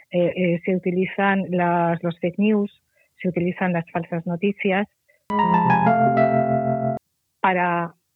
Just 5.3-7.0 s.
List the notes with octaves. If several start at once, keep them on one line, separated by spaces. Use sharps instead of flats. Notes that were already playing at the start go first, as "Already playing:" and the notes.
Already playing: G#3 B5
F3 A#5
A5
C3 G#5
A3 F5
C3
E5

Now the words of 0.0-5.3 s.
eh, eh, se utilizan las, los fake news, se utilizan las falsas noticias